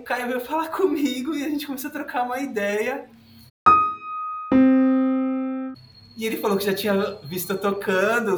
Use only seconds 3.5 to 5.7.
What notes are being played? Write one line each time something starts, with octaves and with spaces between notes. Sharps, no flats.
D#6
C4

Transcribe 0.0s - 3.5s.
Caio veio falar comigo e a gente começou a trocar uma ideia.